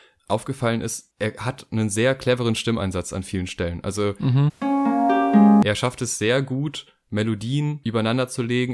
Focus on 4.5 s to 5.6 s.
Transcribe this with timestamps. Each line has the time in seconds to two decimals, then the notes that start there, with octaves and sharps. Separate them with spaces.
4.62 C#4
4.85 A#3
5.09 G4
5.33 G#3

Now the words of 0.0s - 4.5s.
aufgefallen ist, er hat einen sehr cleveren Stimmeinsatz an vielen Stellen. Also mhm.